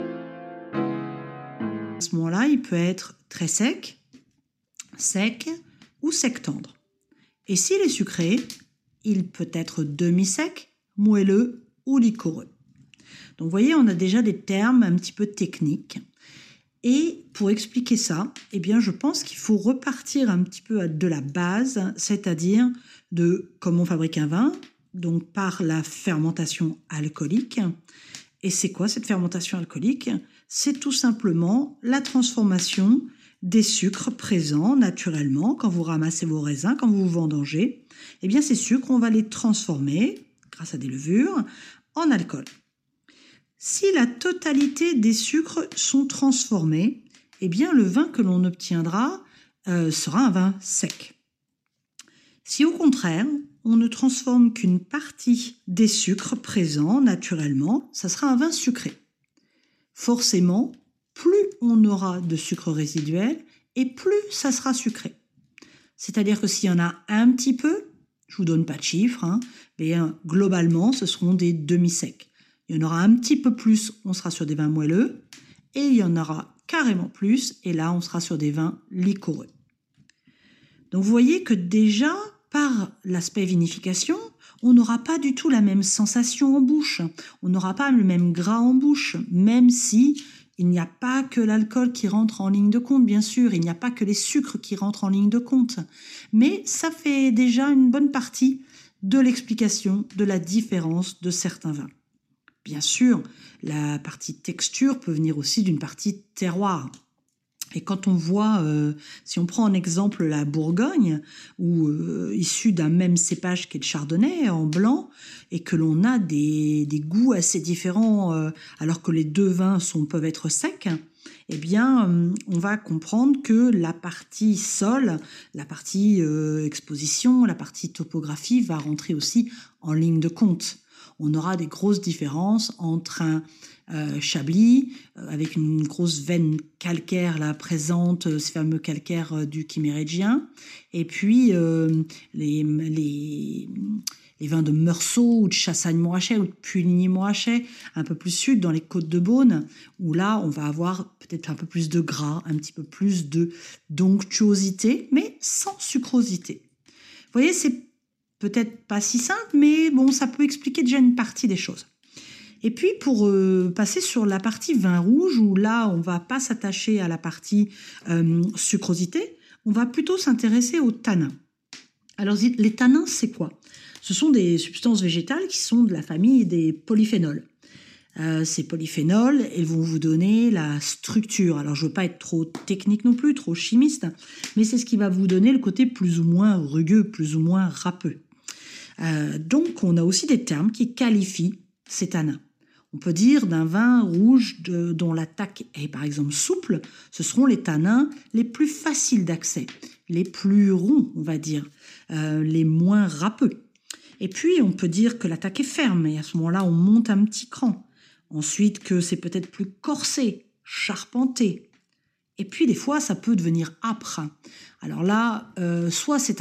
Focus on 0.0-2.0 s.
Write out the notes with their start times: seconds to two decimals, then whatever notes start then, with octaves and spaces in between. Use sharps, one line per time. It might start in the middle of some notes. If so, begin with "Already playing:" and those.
Already playing: E3 A3 C4 F4
0.73 C#3 E3 G#3 B3 E4
1.60 A2 E3 G#3